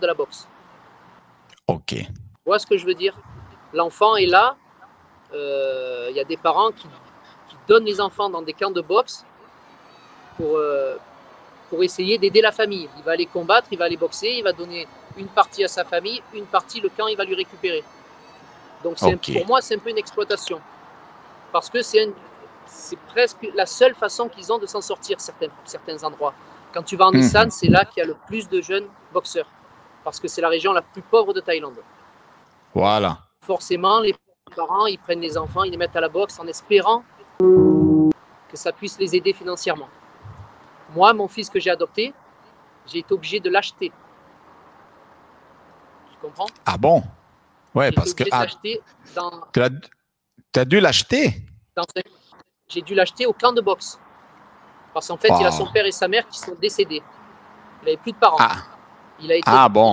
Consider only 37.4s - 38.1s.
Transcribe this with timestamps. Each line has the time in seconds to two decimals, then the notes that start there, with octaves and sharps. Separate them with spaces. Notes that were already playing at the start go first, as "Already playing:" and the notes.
Already playing: F#3
37.56 D#3
37.80 D#3